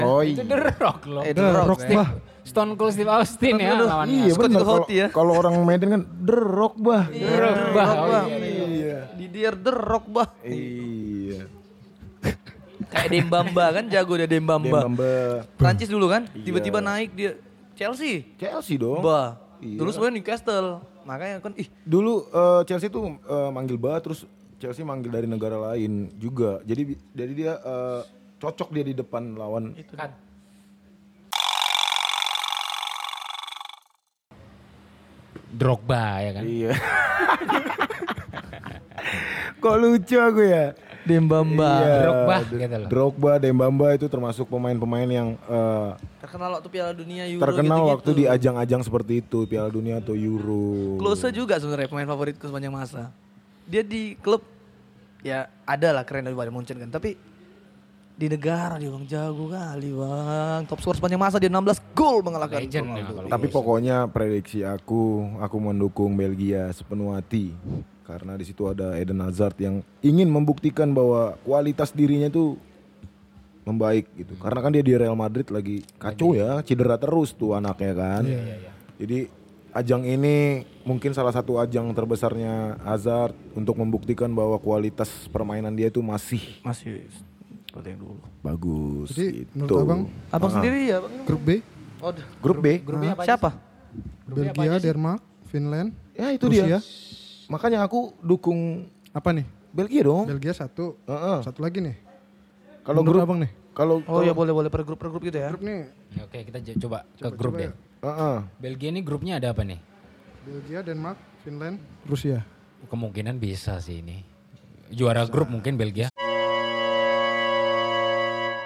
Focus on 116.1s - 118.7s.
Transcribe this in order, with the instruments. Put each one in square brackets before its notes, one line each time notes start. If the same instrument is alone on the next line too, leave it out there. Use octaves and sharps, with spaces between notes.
[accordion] A#2 C#5 B5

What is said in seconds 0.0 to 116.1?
Oh Itu iya. The Rock loh. Eh, The Rock. Drogba. Stone Cold Steve Austin ya Aduh, lawannya. Iya Scott benar kalau Hoti ya. kalau orang Medan kan derok bah. Drogba. Oh, Bang. iya, iya. Didier The Rock bah. Iya. Kayak Dembamba kan jago dia Dembamba. Dembamba. Prancis dulu kan, Iya. tiba-tiba naik dia Chelsea. Chelsea dong. Bah. Iya. Dulu sebenarnya Newcastle. Makanya kan ih Dulu eh, Chelsea tuh eh, manggil bah terus Chelsea manggil dari negara lain juga. Jadi jadi dia eh, cocok dia di depan lawan. Kan. Drogba ya kan. Iya. Kok lucu aku ya? Dembamba. Iya, Drogba gitu loh. Drogba, Dembamba itu termasuk pemain-pemain yang eh, Terkenal waktu Piala Dunia Euro terkenal gitu-gitu. waktu di ajang-ajang seperti itu, Piala Dunia atau Euro. Klose juga sebenarnya pemain favoritku sepanjang masa. Dia di klub ya ada lah keren dari Bayern Munchen kan, tapi di negara dia bang jago kali bang. Top skor sepanjang masa dia 16 gol mengalahkan Legend ya Tapi pokoknya prediksi aku, aku mendukung Belgia sepenuh hati karena di situ ada Eden Hazard yang ingin membuktikan bahwa kualitas dirinya itu membaik gitu. Karena kan dia di Real Madrid lagi kacau ya, cedera terus tuh anaknya kan. Jadi ajang ini mungkin salah satu ajang terbesarnya Hazard untuk membuktikan bahwa kualitas permainan dia itu masih Masih seperti yang dulu. bagus Jadi, gitu. menurut abang, Abang sendiri ya bang? Grup B, Oh, Grup B. Apa aja siapa? Grupnya apa Belgia, aja sih? Denmark, Finland, Ya itu Rusia. dia. Makanya aku dukung Apa nih? Belgia dong. Belgia satu, Heeh. satu lagi nih. Kalau grup abang nih? kalau Oh ya boleh boleh per grup per grup gitu ya. Grup nih Ya, Oke kita j- coba, ke grup deh. Heeh. Belgia ini grupnya ada apa nih? Belgia, Denmark, Finland, Rusia. Kemungkinan bisa sih ini. Juara grup mungkin Belgia.